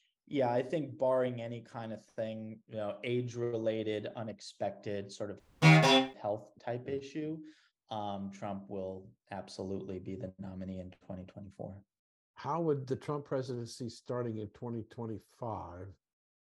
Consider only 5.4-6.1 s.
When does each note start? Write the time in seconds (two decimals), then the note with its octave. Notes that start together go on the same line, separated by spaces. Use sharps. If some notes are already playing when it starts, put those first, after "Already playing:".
5.62 D#2 D#3
5.82 C3 C4